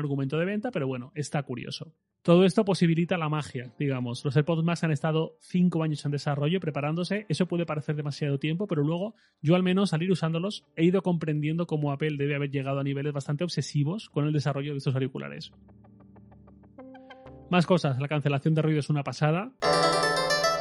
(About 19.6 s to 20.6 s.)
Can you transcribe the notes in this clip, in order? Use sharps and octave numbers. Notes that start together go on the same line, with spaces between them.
E2 D3
G4
E4
G4
A4
C5
D5
E5